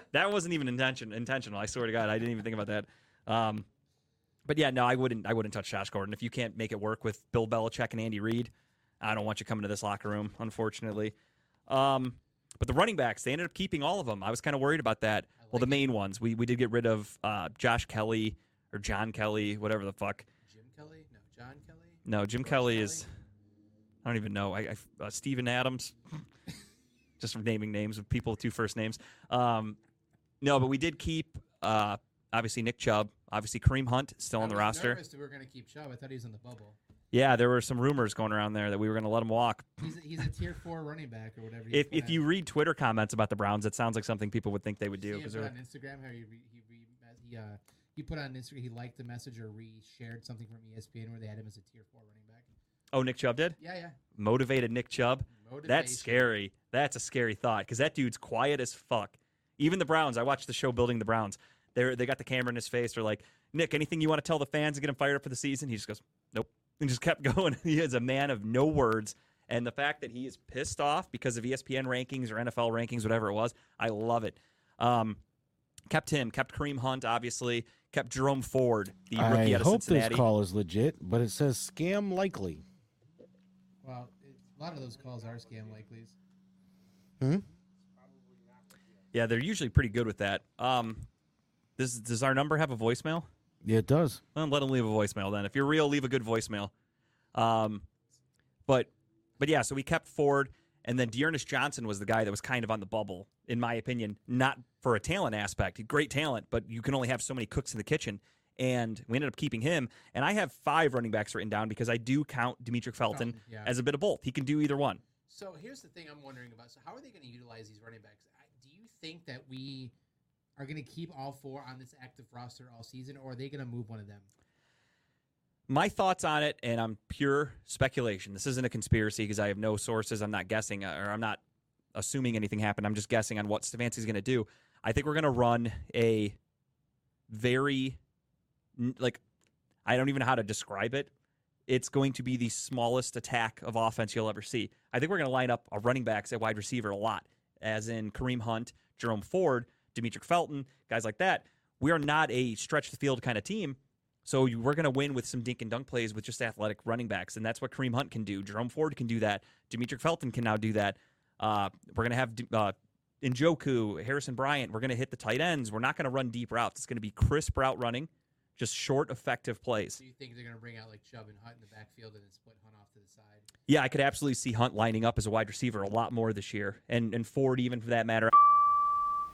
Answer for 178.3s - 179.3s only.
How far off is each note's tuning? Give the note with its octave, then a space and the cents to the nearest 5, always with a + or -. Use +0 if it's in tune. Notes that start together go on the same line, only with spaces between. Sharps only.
D6 -20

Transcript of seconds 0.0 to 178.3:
That wasn't even intention intentional. I swear to God, I didn't even think about that. Um, but yeah, no, I wouldn't. I wouldn't touch Josh Gordon if you can't make it work with Bill Belichick and Andy Reid. I don't want you coming to this locker room, unfortunately. Um, but the running backs, they ended up keeping all of them. I was kind of worried about that. well, the main ones, we we did get rid of uh, Josh Kelly or John Kelly, whatever the fuck. Jim Kelly? No, John Kelly. No, Jim Kelly Kelly? is. I don't even know. I, I uh, Steven Adams. Just naming names of people with two first names. Um, no, but we did keep uh, obviously Nick Chubb, obviously Kareem Hunt still on the I was roster. we were going to keep Chubb. I thought he was in the bubble. Yeah, there were some rumors going around there that we were going to let him walk. He's a, he's a tier four running back or whatever. If if you read Twitter comments about the Browns, it sounds like something people would think they would do because on Instagram how he re, he re, he uh he put on Instagram he liked the message or re-shared something from ESPN where they had him as a tier four running back. oh Nick Chubb did Yeah, yeah. motivated Nick Chubb. Motivation. That's scary. That's a scary thought because that dude's quiet as fuck. Even the Browns, I watched the show Building the Browns. They they got the camera in his face. They're like, Nick, anything you want to tell the fans to get him fired up for the season? He just goes, nope, and just kept going. he is a man of no words. And the fact that he is pissed off because of ESPN rankings or NFL rankings, whatever it was, I love it. Um, kept him, kept Kareem Hunt, obviously, kept Jerome Ford, the rookie I out of hope Cincinnati. this call is legit, but it says scam likely. Well, it, a lot of those calls are scam likelies. Yeah, they're usually pretty good with that. Um, does does our number have a voicemail? Yeah, it does. Well, let them leave a voicemail then. If you're real, leave a good voicemail. Um, but but yeah, so we kept Ford, and then D'Ernest Johnson was the guy that was kind of on the bubble, in my opinion, not for a talent aspect. Great talent, but you can only have so many cooks in the kitchen. And we ended up keeping him. And I have five running backs written down because I do count Demetric Felton Felton, yeah. as a bit of both. He can do either one. So here's the thing I'm wondering about. So how are they going to utilize these running backs? Do you think that we are going to keep all four on this active roster all season, or are they going to move one of them? my thoughts on it, and I'm pure speculation. This isn't a conspiracy because I have no sources. I'm not guessing uh, or I'm not assuming anything happened. I'm just guessing on what Stefanski's going to do. I think we're going to run a very like I don't even know how to describe it. It's going to be the smallest attack of offense you'll ever see. I think we're going to line up a running backs at wide receiver a lot, as in Kareem Hunt, Jerome Ford, Demetric Felton, guys like that. We are not a stretch the field kind of team. So you- we're going to win with some dink and dunk plays with just athletic running backs, and that's what Kareem Hunt can do. Jerome Ford can do that. Demetric Felton can now do that. Uh, we're going to have uh, Njoku, Harrison Bryant. We're going to hit the tight ends. We're not going to run deep routes. It's going to be crisp route running, just short, effective plays. Do you think they're going to bring out like Chubb and Hunt in the backfield and then split Hunt off to the side? Yeah, I could absolutely see Hunt lining up as a wide receiver a lot more this year, and and Ford even for that matter.